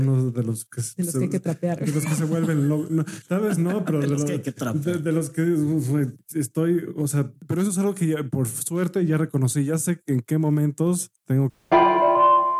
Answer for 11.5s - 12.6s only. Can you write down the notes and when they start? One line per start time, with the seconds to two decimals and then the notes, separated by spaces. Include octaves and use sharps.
11.72 F4 E5 G5 B5
12.02 D5
12.15 C6